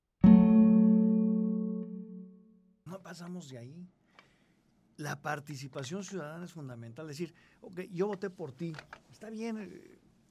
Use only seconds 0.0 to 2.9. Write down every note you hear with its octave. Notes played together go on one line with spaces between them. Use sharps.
F#3 A3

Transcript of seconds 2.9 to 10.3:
no pasamos de ahí. La participación ciudadana es fundamental. Decir, ok, yo voté por ti. Está bien, eh,